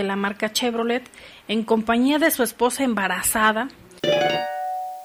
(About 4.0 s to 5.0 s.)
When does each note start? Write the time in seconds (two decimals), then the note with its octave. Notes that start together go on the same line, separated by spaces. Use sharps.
4.04 D5
4.12 G#5
4.21 F#5
4.29 A#5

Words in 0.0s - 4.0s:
de la marca Chevrolet en compañía de su esposa embarazada,